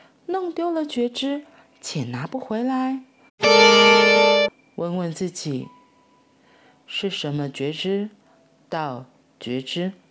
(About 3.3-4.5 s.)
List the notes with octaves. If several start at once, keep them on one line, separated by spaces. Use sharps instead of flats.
G#3 A4 A#4 D5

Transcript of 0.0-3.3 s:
弄丢了觉知，且拿不回来，